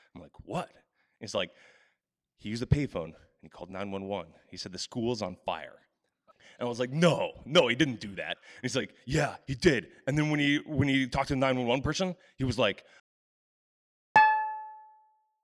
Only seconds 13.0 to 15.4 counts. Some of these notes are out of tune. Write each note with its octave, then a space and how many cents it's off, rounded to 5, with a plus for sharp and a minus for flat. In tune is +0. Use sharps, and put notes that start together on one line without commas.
A5 -30